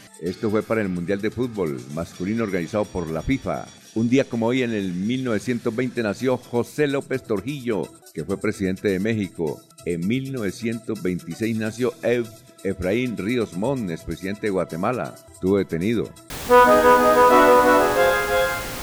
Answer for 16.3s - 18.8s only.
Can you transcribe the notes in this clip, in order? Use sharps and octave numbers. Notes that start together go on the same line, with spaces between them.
B3
D#4 G#4
B3
D#4 G#4
B3
D4 F#4 B4 E5
B3
D4 F#4 B4 E5
G#4
C5 F5 G#5
G#4
C5 F5 G#5